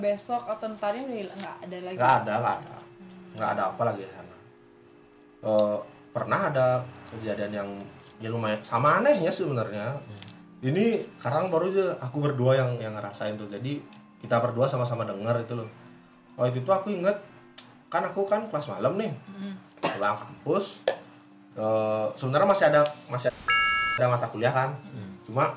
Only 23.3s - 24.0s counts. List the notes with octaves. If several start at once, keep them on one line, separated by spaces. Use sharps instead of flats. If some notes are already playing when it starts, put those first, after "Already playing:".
E6 G#6 C#7 F7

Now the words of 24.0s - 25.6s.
ada mata kuliah kan. Cuma